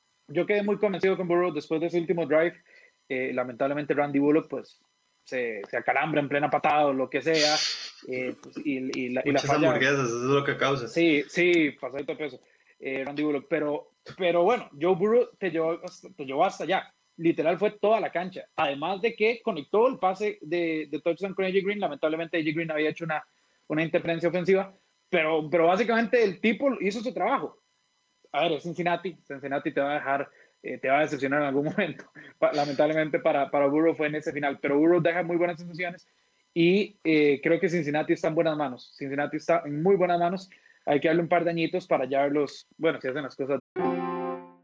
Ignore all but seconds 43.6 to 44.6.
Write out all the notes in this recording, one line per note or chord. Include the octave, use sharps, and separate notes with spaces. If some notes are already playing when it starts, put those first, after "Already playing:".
F3 C4 F#4 G4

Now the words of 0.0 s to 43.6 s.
yo quedé muy convencido con Burrow después de ese último drive. Eh, lamentablemente Randy Bullock pues se, se, acalambra en plena patada o lo que sea. Eh, pues, y, y, la, y la falla, hamburguesas, eso es lo que causa. Sí, sí, pasadito de peso. Eh, Randy Bullock. Pero, pero bueno, Joe Burrow te llevó, te llevó hasta allá. Literal fue toda la cancha. Además de que conectó el pase de, de touchdown con AJ Green. Lamentablemente AJ Green había hecho una, una interferencia ofensiva. Pero, pero básicamente el tipo hizo su trabajo. A ver, es Cincinnati. Cincinnati te va a dejar eh, te va a decepcionar en algún momento. Lamentablemente para, para Burrow fue en ese final, pero Burrow deja muy buenas sensaciones y eh, creo que Cincinnati está en buenas manos. Cincinnati está en muy buenas manos. Hay que darle un par de añitos para ya verlos, bueno, si hacen las cosas